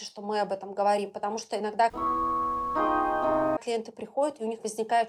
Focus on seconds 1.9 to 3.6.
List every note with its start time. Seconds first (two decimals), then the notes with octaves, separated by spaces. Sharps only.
1.94 B3 E4 C#5
2.75 D#4 F4 G#4 G5
3.22 C3 D#4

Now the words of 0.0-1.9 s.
и что мы об этом говорим, потому что иногда